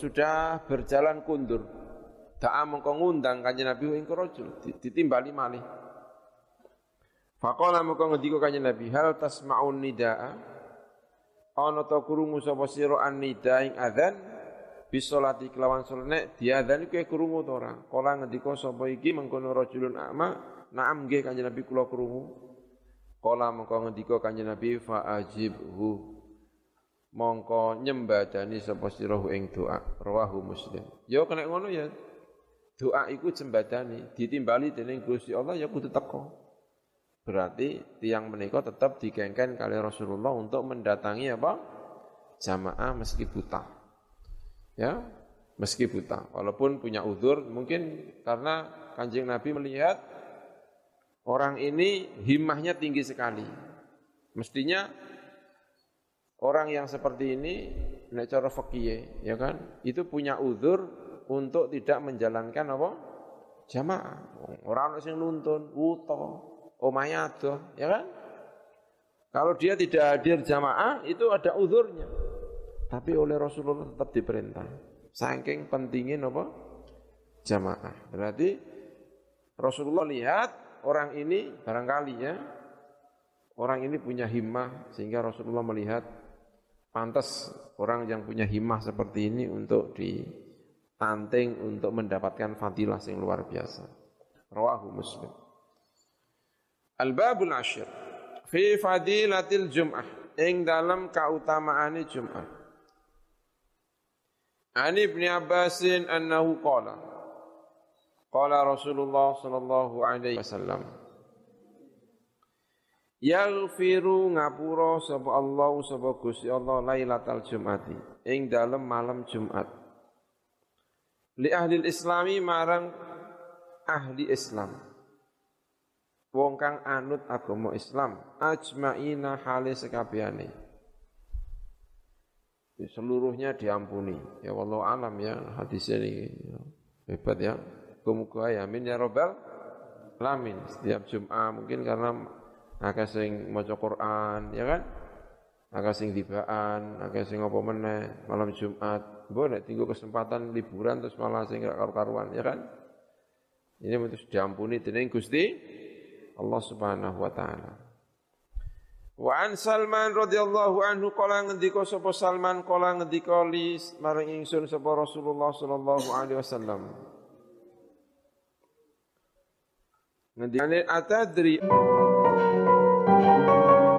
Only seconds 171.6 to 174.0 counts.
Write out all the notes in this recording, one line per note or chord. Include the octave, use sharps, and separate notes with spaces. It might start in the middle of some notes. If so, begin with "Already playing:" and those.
Already playing: F#3 G3 D5 D6
B2 B4 B5
F#3 B4 B5
F#3 A#4 A#5
F#3
B4 B5
F#3
G3 G4 G5
G5
A#4 A#5
C#3
C#5 C#6
C#3
C#5 C#6